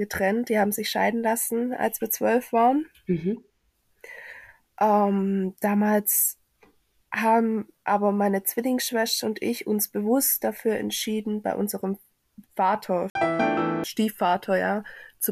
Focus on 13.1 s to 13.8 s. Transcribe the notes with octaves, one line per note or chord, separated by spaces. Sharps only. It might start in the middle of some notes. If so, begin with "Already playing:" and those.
G5
E3 E5
A3 D4 G5
E3 E6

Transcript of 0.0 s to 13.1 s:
getrennt. Die haben sich scheiden lassen, als wir zwölf waren. Mhm. Ähm, damals haben aber meine Zwillingsschwester und ich uns bewusst dafür entschieden, bei unserem Vater,